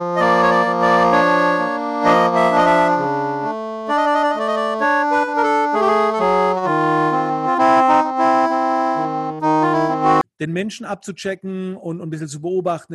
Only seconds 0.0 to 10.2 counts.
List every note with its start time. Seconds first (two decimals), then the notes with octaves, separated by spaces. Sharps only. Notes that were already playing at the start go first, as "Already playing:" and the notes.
Already playing: F3
0.16 D#5
0.20 A#3 D5
0.42 C#5
0.51 D5
0.66 F3
0.82 D5
1.12 D4 C#5
1.59 A#3
2.05 F3 D#5
2.35 E5
2.51 D4
2.56 D#5
2.66 E5
2.97 C#3
3.42 A3
3.88 D4 D5
3.97 D#5
4.06 D5
4.14 D#5
4.23 D5
4.30 D#5
4.35 A3 D5
4.47 D#5
4.56 D5
4.81 D4 C#5
5.11 B4
5.27 D4
5.37 A#4
5.43 A4
5.74 A3 G#4
5.81 G4
5.88 G#4
6.13 A4
6.19 F#3 G#4
6.56 F#4
6.65 D#3 F4
7.12 C4
7.46 F4
7.58 C4 E4
7.88 D#4
8.04 C4
8.19 E4
8.49 C4
8.96 D#3
9.41 D#3 D#4
9.62 F4
9.72 E4
9.89 C4
10.04 F#4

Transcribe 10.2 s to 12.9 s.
den Menschen abzuchecken und, und ein bisschen zu beobachten.